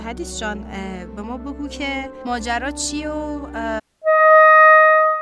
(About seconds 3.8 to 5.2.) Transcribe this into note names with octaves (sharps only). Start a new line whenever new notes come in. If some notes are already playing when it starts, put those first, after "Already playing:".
D#5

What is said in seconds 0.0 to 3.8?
حدیث جان به ما بگو که ماجرا چیه و